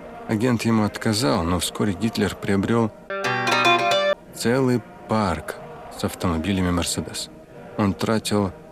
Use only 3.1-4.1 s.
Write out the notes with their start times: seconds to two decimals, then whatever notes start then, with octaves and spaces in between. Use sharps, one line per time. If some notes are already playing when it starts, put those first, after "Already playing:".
Already playing: G3
3.24 B2 G4
3.47 F4
3.51 G3 D#4
3.65 F4
3.79 G3 F4
3.91 D5